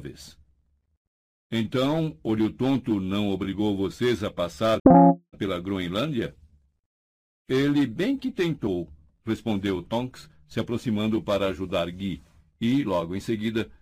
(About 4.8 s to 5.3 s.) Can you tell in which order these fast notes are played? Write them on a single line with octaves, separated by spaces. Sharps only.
C4 F3 C#4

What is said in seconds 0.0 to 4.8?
vez. Então, Olho Tonto não obrigou vocês a passar